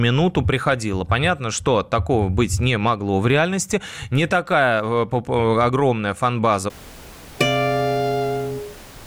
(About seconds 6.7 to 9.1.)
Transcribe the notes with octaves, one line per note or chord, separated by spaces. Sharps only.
C3 G#4 D5 F5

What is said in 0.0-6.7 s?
минуту приходило. Понятно, что такого быть не могло в реальности. Не такая э, огромная фанбаза